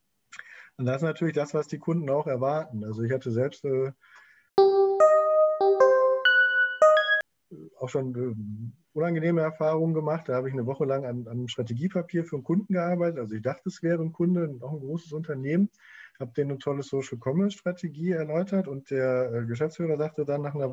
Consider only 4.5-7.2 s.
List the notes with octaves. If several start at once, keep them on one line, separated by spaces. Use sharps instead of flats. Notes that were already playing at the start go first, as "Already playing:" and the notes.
G4
D#5
G4
C5
F#6
D#5
G#6